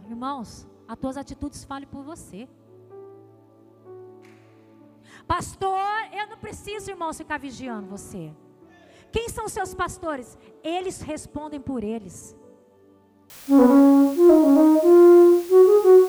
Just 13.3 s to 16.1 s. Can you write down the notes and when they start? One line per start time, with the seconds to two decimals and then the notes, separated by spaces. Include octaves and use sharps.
13.48 C#4
13.59 B3
13.68 C#4
14.16 F4
14.29 D#4
14.43 C#4
14.56 D#4
14.82 F4
15.50 F#4
15.66 G#4
15.83 F#4